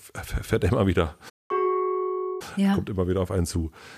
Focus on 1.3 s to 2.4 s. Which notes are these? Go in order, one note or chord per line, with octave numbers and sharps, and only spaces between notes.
F#4 G#4 C#6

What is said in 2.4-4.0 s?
ja. kommt immer wieder auf einen zu.